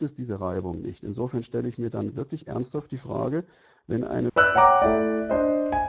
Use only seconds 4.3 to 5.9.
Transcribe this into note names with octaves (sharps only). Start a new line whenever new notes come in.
B4 D5 E6 F#6 G6
C#5 F#5 G5 A#5 D6
A3 E4 D5
D4 C5 D#5
G#5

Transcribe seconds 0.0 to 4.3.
es diese Reibung nicht. Insofern stelle ich mir dann wirklich ernsthaft die Frage, wenn eine